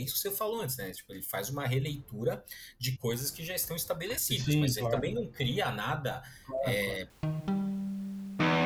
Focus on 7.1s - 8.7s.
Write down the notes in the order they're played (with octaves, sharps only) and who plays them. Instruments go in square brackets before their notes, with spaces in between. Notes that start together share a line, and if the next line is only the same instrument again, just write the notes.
[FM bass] D#3
G3
[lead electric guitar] E2 [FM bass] D#4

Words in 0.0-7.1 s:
isso que você falou antes né tipo ele faz uma releitura de coisas que já estão estabelecidas Sim, mas claro. ele também não cria nada claro, é, claro.